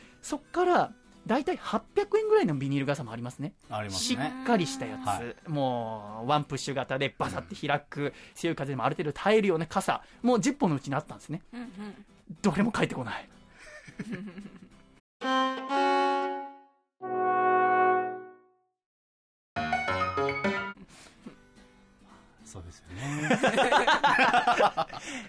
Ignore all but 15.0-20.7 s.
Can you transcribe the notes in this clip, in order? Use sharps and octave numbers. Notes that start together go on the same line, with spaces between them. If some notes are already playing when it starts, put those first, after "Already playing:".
C4
C#4 F#4
G#2 B2 F#4
D#2
F#5
F#2
D#6
C#3
C#7
G3
F6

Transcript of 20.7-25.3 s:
そうですよね。